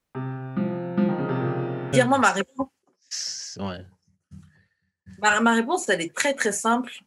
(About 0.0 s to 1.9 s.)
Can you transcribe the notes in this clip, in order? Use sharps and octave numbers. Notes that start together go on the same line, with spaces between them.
C3
F3
F3
D#3
C#3
C3
A#2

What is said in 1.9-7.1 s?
dire. Moi, ma réponse, Ouais. ma, ma réponse, elle est très, très simple.